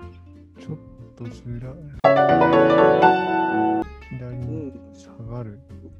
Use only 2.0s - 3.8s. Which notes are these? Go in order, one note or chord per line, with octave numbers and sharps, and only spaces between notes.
C#3 C#5 E5
D5 F#5
E2 D5 F#5
B4
E2 A4 C#5
D5
F#3 A4 C#5
F#3 F#5 A5
E4
A2